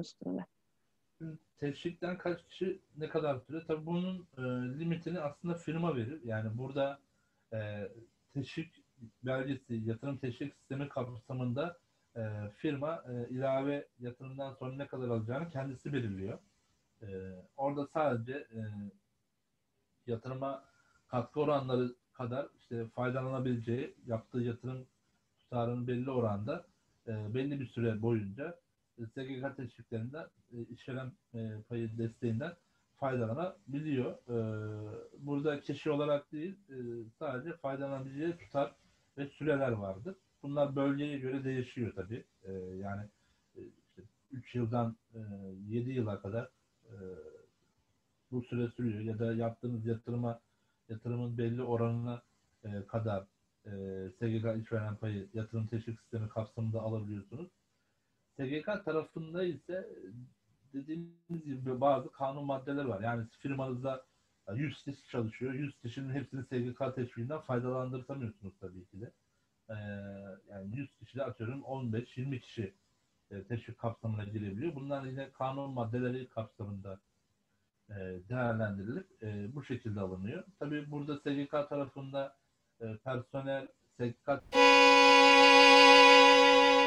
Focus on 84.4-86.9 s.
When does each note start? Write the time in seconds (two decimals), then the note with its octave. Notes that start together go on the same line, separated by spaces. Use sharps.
84.55 C#4 B4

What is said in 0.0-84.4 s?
üstünde. Teşvikten kaç kişi ne kadar süre? Tabii bunun e, limitini aslında firma verir. Yani burada e, teşvik belgesi, yatırım teşvik sistemi kapsamında e, firma e, ilave yatırımdan sonra ne kadar alacağını kendisi belirliyor. E, orada sadece e, yatırıma katkı oranları kadar işte faydalanabileceği yaptığı yatırım tutarının belli oranda e, belli bir süre boyunca e, SGK teşviklerinden e, işveren e, payı desteğinden faydalanabiliyor. E, burada kişi olarak değil e, sadece faydalanabileceği tutar ve süreler vardır. Bunlar bölgeye göre değişiyor tabii. Yani işte 3 yıldan e, 7 yıla kadar bu süre sürüyor ya da yaptığınız yatırıma yatırımın belli oranına kadar e, SGK işveren payı yatırım teşvik sistemi kapsamında alabiliyorsunuz. SGK tarafında ise dediğimiz gibi bazı kanun maddeleri var. Yani firmanızda 100 kişi çalışıyor. 100 kişinin hepsini SGK teşviğinden faydalandırtamıyorsunuz tabii ki de. Ee, yani 100 kişi de atıyorum 15-20 kişi e, teşvik kapsamına girebiliyor. Bunlar yine kanun maddeleri kapsamında e, değerlendirilip e, bu şekilde alınıyor. Tabii burada SGK tarafında e, personel SGK